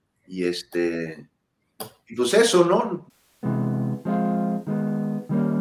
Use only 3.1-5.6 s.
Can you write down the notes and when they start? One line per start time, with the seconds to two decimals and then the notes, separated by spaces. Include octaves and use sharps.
3.43 C3 E3 G#3 B3
4.05 F3 G#3 C4 F4
4.67 D#3 G#3 B3
5.29 D#3 G3 A#3 C#4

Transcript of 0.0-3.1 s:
y este, pues eso, ¿no?